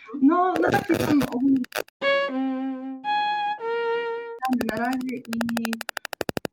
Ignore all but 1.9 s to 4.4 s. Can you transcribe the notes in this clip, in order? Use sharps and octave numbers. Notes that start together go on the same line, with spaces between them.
C#5
C4
G#5
A#4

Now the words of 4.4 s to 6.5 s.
na razie i,